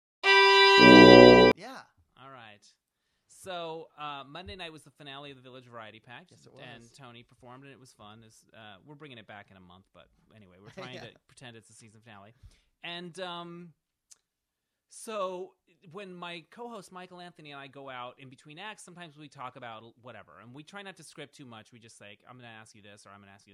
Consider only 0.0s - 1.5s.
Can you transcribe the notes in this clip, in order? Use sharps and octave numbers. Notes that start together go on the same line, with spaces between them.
G4 B5
B1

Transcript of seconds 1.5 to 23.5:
Yeah. All right. So uh, Monday night was the finale of the Village Variety Pack, Yes, it was. and. Tony performed, and it was fun. It's, uh, we're bringing it back in a month, but anyway, we're trying Yeah. to pretend it's the season finale. And um, so when my co-host Michael Anthony and I go out in between acts, sometimes we talk about whatever, and we try not to script too much. We just say, "I'm going to ask you this," or "I'm going to ask you